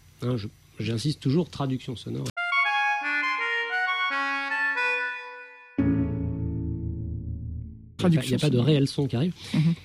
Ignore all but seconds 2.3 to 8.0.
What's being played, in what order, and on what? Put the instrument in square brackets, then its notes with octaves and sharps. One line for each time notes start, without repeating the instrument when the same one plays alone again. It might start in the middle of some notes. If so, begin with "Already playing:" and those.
[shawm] F5
C#6
G#5
D4
C6
A#4
F#5
C#6
C#4
A5
B4
[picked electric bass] D#1 E2 A2 C#4